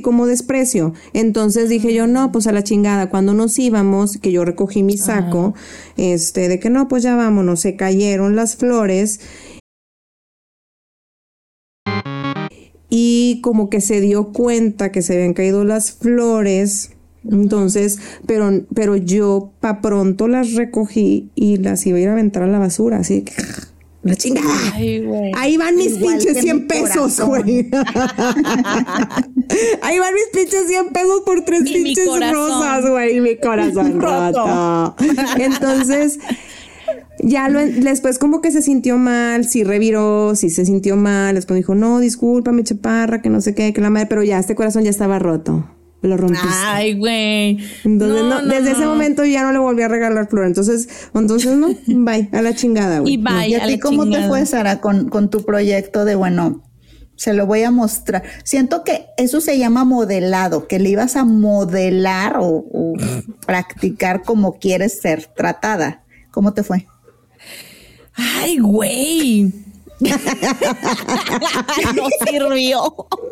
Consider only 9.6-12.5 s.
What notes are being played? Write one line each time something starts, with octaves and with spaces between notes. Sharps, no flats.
G#2 G3 C6
C#3
C#3 C#4
D#3 G3